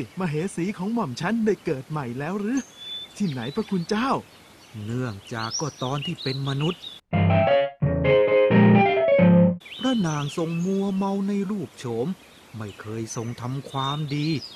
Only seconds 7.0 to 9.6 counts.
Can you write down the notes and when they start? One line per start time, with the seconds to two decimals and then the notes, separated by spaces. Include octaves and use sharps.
7.13 G2 E3 F5
7.30 E5 G5
7.47 C#5 F5
7.82 E2 C#3
8.04 G#4 C5
8.27 G#4 C5
8.50 A#2 F3 G#3 G4 A#4
8.75 G5
8.86 F5
8.96 E5
9.08 C#5
9.18 G#2 F3 C5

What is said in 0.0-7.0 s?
มเหสีของหม่อมฉันได้เกิดใหม่แล้วหรือที่ไหนพระคุณเจ้าเนื่องจากก็ตอนที่เป็นมนุษย์